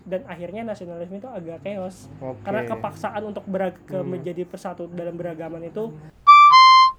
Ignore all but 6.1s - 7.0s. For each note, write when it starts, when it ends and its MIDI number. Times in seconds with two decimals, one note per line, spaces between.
6.28 6.47 86
6.52 6.84 84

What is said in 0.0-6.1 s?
dan akhirnya nasionalisme itu agak chaos Oke. karena kepaksaan untuk berag- ke- Hmm. menjadi persatu dalam beragaman itu